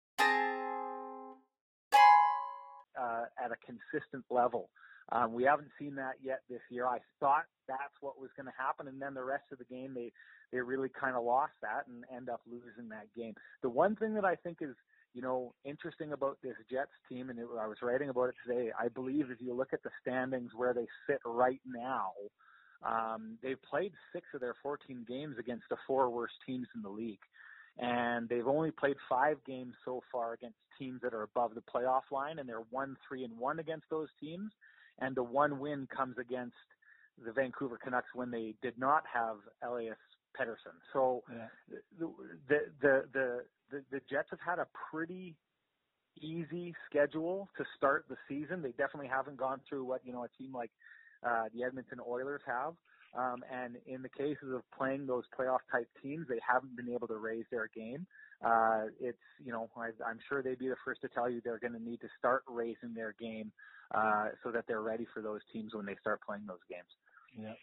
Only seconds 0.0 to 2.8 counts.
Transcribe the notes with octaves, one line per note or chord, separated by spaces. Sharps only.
C4 G#4 A5 A#5
C#5 G#5 B5 C6